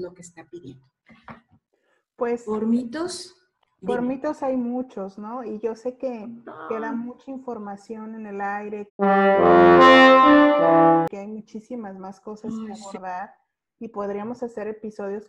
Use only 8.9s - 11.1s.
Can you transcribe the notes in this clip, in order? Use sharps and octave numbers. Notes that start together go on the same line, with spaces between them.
G3
F2
C4
D4
E3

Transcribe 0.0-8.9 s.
lo que está pidiendo. Pues por mitos, Por mitos hay muchos, ¿no? Y yo sé que queda mucha información en el aire,